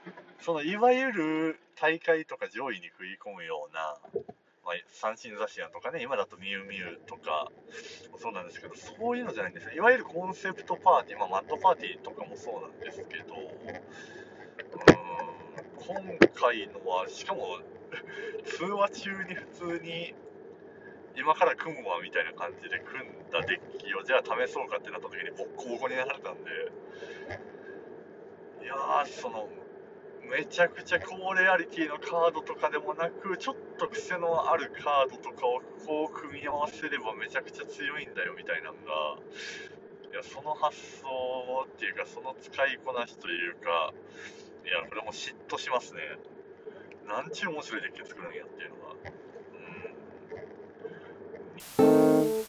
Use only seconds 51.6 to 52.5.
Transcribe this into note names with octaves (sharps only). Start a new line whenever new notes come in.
D#3 A3 C4 A4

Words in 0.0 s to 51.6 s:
その、いわゆる大会とか上位に食い込むような、まあ、三振雑誌やとかね、今だとミュウミュウとか、そうなんですけど、そういうのじゃないんですよ。いわゆるコンセプトパーティー、まあ、マットパーティーとかもそうなんですけど、うん、今回のは、しかも、通話中に普通に、今から組むわみたいな感じで組んだデッキを、じゃあ試そうかってなった時にボッコボコになられたんで、いやー、その、めちゃくちゃ高レアリティのカードとかでもなく、ちょっと癖のあるカードとかをこう組み合わせればめちゃくちゃ強いんだよみたいなのが、いや、その発想っていうか、その使いこなしというか、いや、これも嫉妬しますね。なんちゅう面白いデッキ作るんやっていうのは。うん。